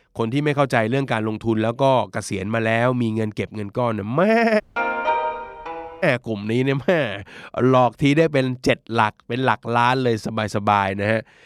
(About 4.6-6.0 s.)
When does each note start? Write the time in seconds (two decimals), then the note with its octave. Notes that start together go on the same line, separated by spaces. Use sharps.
4.76 A#3 C4 D#4 F4
5.05 G4 A#4 B4 D#5
5.66 E3 B4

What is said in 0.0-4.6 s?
คนที่ไม่เข้าใจเรื่องการลงทุนแล้วก็เกษียณมาแล้วมีเงินเก็บเงินก้อนเนี่ยแม่